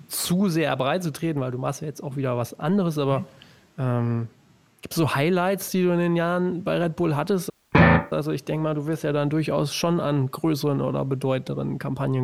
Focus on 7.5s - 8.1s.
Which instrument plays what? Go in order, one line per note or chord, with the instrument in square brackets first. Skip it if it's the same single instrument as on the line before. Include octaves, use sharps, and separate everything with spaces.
[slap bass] C#3
E2
A2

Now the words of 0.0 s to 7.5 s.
zu sehr breit zu treten, weil du machst ja jetzt auch wieder was anderes, aber ähm, gibt es so Highlights, die du in den Jahren bei Red Bull hattest?